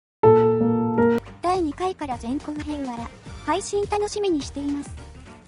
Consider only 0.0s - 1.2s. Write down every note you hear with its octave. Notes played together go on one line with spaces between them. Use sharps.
A#2 A4
A#3
A#3 A#4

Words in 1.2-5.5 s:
第2回から前後編わら、配信楽しみにしています。